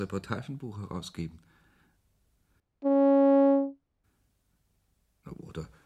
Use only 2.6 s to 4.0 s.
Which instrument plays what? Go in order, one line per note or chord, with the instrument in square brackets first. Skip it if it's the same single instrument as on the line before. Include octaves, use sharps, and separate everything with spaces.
[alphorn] C#4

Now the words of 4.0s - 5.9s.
Oder